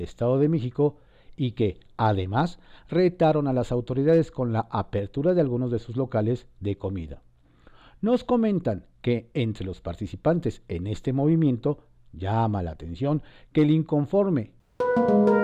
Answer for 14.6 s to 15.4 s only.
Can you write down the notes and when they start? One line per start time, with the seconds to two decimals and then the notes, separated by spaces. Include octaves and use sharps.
14.80 B4
14.97 A#3
15.08 G#3
15.27 A#4